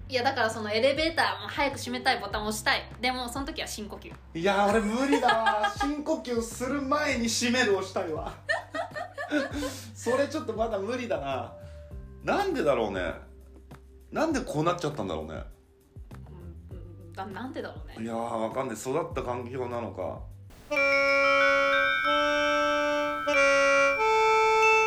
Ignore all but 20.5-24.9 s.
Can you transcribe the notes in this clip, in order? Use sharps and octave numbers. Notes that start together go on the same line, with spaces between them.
D4
C#4 D7
C#7
C#7
E6
F#6
G6
D4 E6
D4
C#4 D7
A4
E7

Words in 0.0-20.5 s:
いやだからそのエレベーターも早く閉めたいボタンを押したい。でもその時は深呼吸。いや俺無理だわ。深呼吸する前に閉めるをしたいわ。それちょっとまだ無理だな。なんでだろうね？なんでこうなっちゃったんだろうね？うんうんだなんでだろうね？いやーわかんない。育った環境なのか